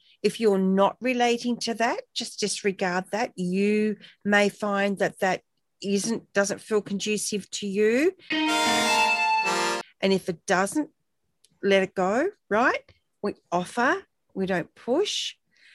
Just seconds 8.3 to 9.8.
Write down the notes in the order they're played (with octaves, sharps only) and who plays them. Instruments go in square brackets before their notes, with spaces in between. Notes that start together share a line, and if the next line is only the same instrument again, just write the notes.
[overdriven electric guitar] D#4
[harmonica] G#3 A#4 F5
[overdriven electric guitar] A3 C4
A5
[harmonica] F3 G3 A#3